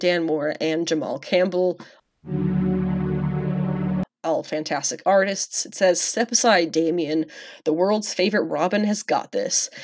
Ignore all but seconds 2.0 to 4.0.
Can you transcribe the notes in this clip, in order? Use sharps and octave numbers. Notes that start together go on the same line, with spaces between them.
D#2 D3 F#3